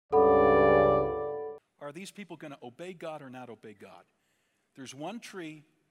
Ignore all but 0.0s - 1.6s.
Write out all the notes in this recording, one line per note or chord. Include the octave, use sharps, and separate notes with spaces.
C#2 G2 C#3 A4 D5 F#5 B5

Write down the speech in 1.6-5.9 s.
Are these people going to obey God or not obey God? There's one tree